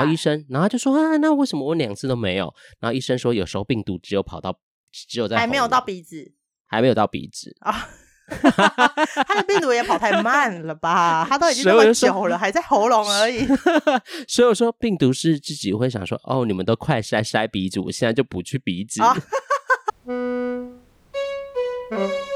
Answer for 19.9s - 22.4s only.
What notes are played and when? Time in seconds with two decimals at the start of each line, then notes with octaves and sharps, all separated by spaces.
20.07 B3
21.15 C#5
21.55 B4
21.91 A3
21.95 G3 C#5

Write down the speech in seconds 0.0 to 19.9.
然后医生，然后他就说啊，那为什么我两次都没有？然后医生说，有时候病毒只有跑到，只有在还没有到鼻子，还没有到鼻子啊。他的病毒也跑太慢了吧？他都已经那么久了，还在喉咙而已。所以我说，病毒是自己会想说，哦，你们都快筛筛鼻子，我现在就不去鼻子。